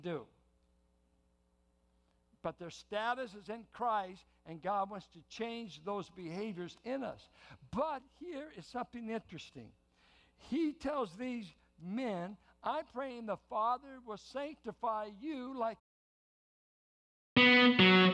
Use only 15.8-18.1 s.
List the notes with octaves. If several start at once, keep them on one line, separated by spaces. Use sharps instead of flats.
B3
F#3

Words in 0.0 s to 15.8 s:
do. But their status is in Christ, and God wants to change those behaviors in us. But here is something interesting. He tells these men, I'm praying the Father will sanctify you like